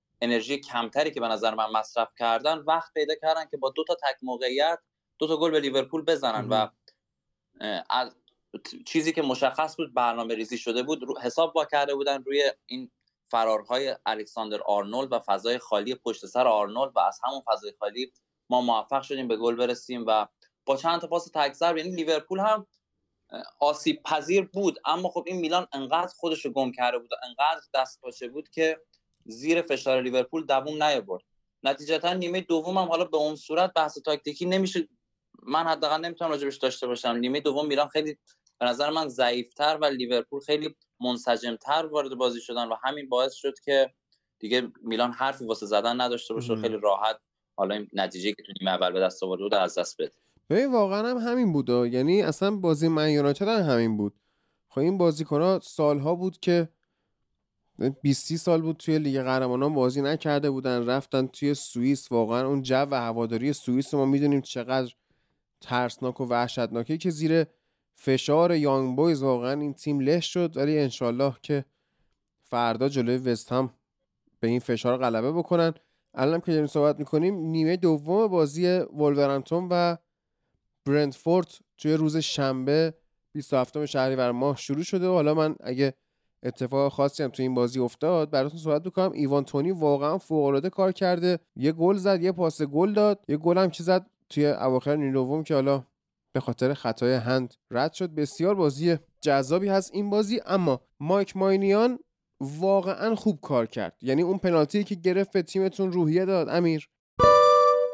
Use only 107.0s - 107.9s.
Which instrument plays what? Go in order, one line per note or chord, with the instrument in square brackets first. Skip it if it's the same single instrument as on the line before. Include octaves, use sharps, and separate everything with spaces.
[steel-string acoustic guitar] B4 D5 [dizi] D6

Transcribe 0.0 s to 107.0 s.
انرژی کمتری که به نظر من مصرف کردن وقت پیدا کردن که با دو تا تک موقعیت دو تا گل به لیورپول بزنن و از چیزی که مشخص بود برنامه ریزی شده بود حساب باز کرده بودن روی این فرارهای الکساندر آرنولد و فضای خالی پشت سر آرنولد و از همون فضای خالی ما موفق شدیم به گل برسیم و با چند تا پاس تک ضرب یعنی لیورپول هم آسیب پذیر بود. اما خب این میلان انقدر خودش رو گم کرده بود و انقدر دست پاچه بود که زیر فشار لیورپول دووم نیاورد. نتیجتا نیمه دوم هم حالا به اون صورت بحث تاکتیکی نمیشه. من حداقل نمی‌تونم راجبش داشته باشم. نیمه دوم میلان خیلی به نظر من ضعیفتر و لیورپول خیلی منسجمتر وارد بازی شدن و همین باعث شد که دیگه میلان حرفی واسه زدن نداشته باشه و خیلی راحت حالا این نتیجه که تو نیمه اول به دست آورده بود از دست بده. ببین واقعا هم همین بود. یعنی اصلا بازی من یونایتد هم همین بود. خب این بازیکن‌ها سالها بود که 20 سال بود توی لیگ قهرمانان بازی نکرده بودن رفتن توی سوئیس. واقعا اون جو و هواداری سوئیس ما می‌دونیم چقدر ترسناک و وحشتناکه که زیر فشار یانگ بویز. واقعا این تیم له شد. ولی انشالله که فردا جلوی وست هم به این فشار غلبه بکنن. الان که داریم صحبت می‌کنیم نیمه دوم بازی ولورهمپتون و برندفورد توی روز شنبه 27 شهریور ماه شروع شده و حالا من اگه اتفاق خاصی هم تو این بازی افتاد براتون صحبت می‌کنم. ایوان تونی واقعا فوق العاده کار کرده. یه گل زد یه پاس گل داد یه گل هم که زد توی اواخر نیمه دوم که حالا به خاطر خطای هند رد شد. بسیار بازی جذابی هست این بازی اما مایک ماینیان واقعا خوب کار کرد. یعنی اون پنالتی که گرفت به تیمتون روحیه داد امیر.